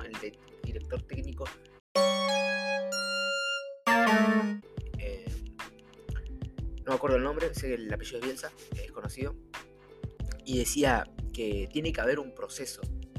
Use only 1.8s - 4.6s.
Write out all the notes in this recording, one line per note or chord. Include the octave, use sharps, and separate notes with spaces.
G3 C#5 C#6
G#5
F6
A#3 C#5 A5 D6 A6
G#3 A3 A#4 G#5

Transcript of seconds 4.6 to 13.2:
eh, no me acuerdo el nombre, sé que el apellido es Bielsa, es conocido. Y decía que tiene que haber un proceso.